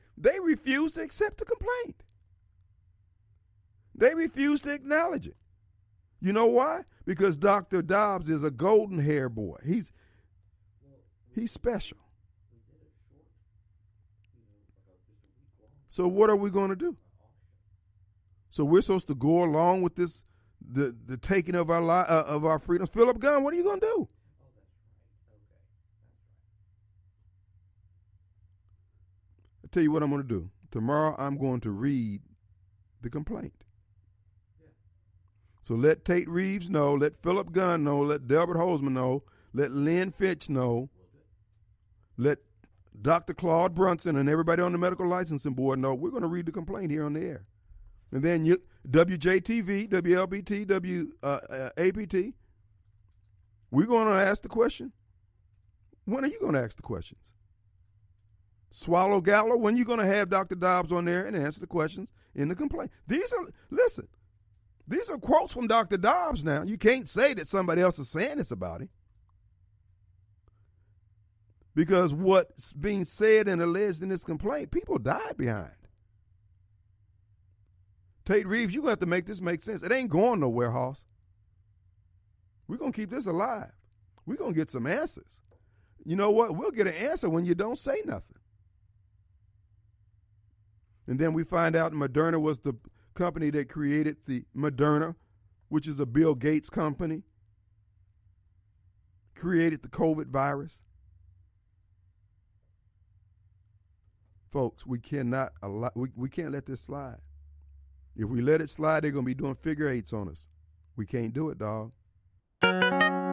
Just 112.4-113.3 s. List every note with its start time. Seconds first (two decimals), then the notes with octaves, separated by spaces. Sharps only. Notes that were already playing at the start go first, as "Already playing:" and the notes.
112.63 F#3 A#4
112.82 B4
112.92 C#4
113.01 D#5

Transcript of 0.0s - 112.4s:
they refuse to accept the complaint. They refuse to acknowledge it. You know why? Because Dr. Dobbs is a golden hair boy. He's he's special. So what are we going to do? So we're supposed to go along with this, the the taking of our li- uh, of our freedoms. Philip Gunn, what are you going to do? I tell you what I'm going to do. Tomorrow I'm going to read the complaint. So let Tate Reeves know, let Philip Gunn know, let Delbert Hosemann know, let Lynn Fitch know, let Dr. Claude Brunson and everybody on the medical licensing board know we're going to read the complaint here on the air. And then you, WJTV, WLBT, WAPT, uh, we're going to ask the question. When are you going to ask the questions? Swallow Gallo, when are you going to have Dr. Dobbs on there and answer the questions in the complaint? These are, listen, these are quotes from Dr. Dobbs now. You can't say that somebody else is saying this about him. Because what's being said and alleged in this complaint, people died behind. Tate Reeves, you're have to make this make sense. It ain't going nowhere, Hoss. We're going to keep this alive. We're going to get some answers. You know what? We'll get an answer when you don't say nothing. And then we find out Moderna was the company that created the Moderna, which is a Bill Gates company, created the COVID virus. Folks, we cannot allow, we, we can't let this slide. If we let it slide, they're gonna be doing figure eights on us. We can't do it, dog.